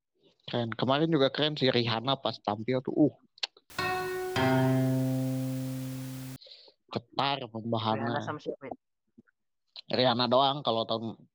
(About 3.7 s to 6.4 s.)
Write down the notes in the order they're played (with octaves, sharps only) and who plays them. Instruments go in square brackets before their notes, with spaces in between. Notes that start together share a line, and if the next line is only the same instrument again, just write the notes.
[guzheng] F#4
C3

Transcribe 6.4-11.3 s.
ketar pembahasannya Rihanna sama siapa ya? Rihanna doang kalau tahun